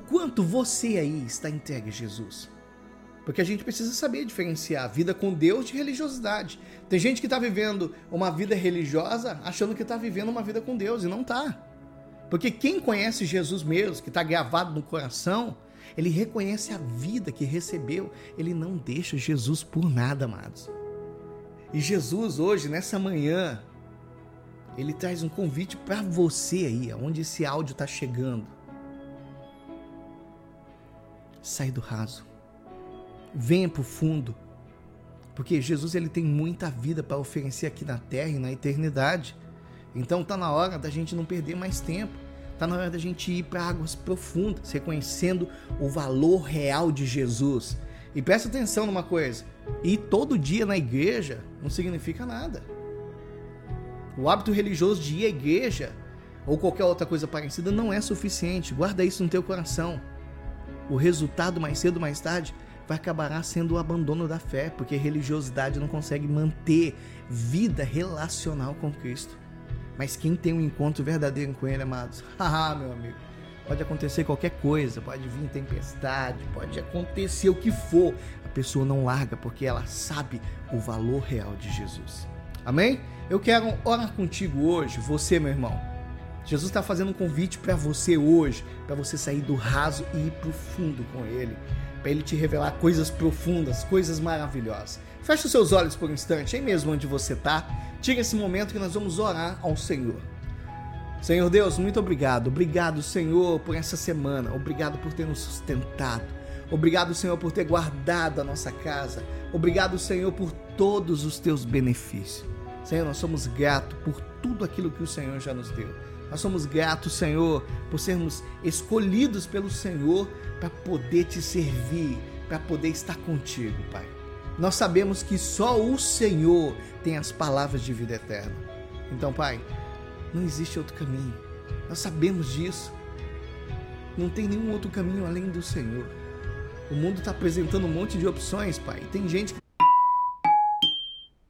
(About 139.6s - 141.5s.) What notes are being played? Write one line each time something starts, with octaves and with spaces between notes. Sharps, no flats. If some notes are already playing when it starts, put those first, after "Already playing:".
B5
G#5
G7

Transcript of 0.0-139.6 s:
quanto você aí está entregue a Jesus? Porque a gente precisa saber diferenciar a vida com Deus de religiosidade. Tem gente que está vivendo uma vida religiosa achando que está vivendo uma vida com Deus e não está. Porque quem conhece Jesus mesmo, que está gravado no coração, ele reconhece a vida que recebeu. Ele não deixa Jesus por nada, amados. E Jesus, hoje, nessa manhã, ele traz um convite para você aí, aonde esse áudio está chegando. Sai do raso venha para o fundo. Porque Jesus ele tem muita vida para oferecer aqui na terra e na eternidade. Então tá na hora da gente não perder mais tempo. Tá na hora da gente ir para águas profundas, reconhecendo o valor real de Jesus. E presta atenção numa coisa: ir todo dia na igreja não significa nada. O hábito religioso de ir à igreja ou qualquer outra coisa parecida não é suficiente. Guarda isso no teu coração. O resultado mais cedo ou mais tarde vai acabar sendo o abandono da fé, porque religiosidade não consegue manter vida relacional com Cristo. Mas quem tem um encontro verdadeiro com Ele, amados, haha, meu amigo, pode acontecer qualquer coisa, pode vir tempestade, pode acontecer o que for, a pessoa não larga porque ela sabe o valor real de Jesus. Amém? Eu quero orar contigo hoje, você, meu irmão. Jesus está fazendo um convite para você hoje, para você sair do raso e ir para fundo com Ele para ele te revelar coisas profundas, coisas maravilhosas. Feche os seus olhos por um instante, aí mesmo onde você está. Tira esse momento que nós vamos orar ao Senhor. Senhor Deus, muito obrigado. Obrigado, Senhor, por essa semana. Obrigado por ter nos sustentado. Obrigado, Senhor, por ter guardado a nossa casa. Obrigado, Senhor, por todos os teus benefícios. Senhor, nós somos gratos por tudo aquilo que o Senhor já nos deu. Nós somos gratos, Senhor, por sermos escolhidos pelo Senhor para poder te servir, para poder estar contigo, Pai. Nós sabemos que só o Senhor tem as palavras de vida eterna. Então, Pai, não existe outro caminho. Nós sabemos disso. Não tem nenhum outro caminho além do Senhor. O mundo está apresentando um monte de opções, Pai. Tem gente que